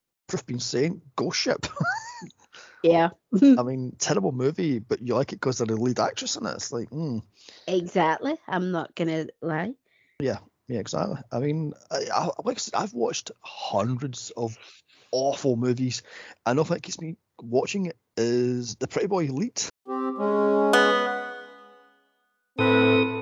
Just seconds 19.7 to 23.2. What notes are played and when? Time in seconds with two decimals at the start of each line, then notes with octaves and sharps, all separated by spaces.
19.88 C4 G4
20.18 G#3 C#4
20.73 B3
22.59 A2 C4 A4 B4 D#6